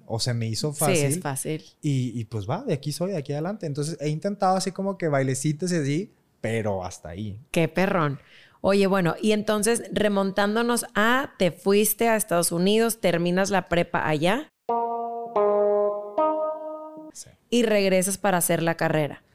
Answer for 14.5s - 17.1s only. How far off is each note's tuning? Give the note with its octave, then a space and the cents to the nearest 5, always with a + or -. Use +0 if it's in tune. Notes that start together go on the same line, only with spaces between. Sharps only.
A#3 +5
G#3 -15
D#4 -5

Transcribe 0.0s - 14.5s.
O se me hizo fácil. Sí, es fácil. Y, y pues va, de aquí soy, de aquí adelante. Entonces he intentado así como que bailecitos y así, pero hasta ahí. Qué perrón. Oye, bueno, y entonces remontándonos a, te fuiste a Estados Unidos, terminas la prepa allá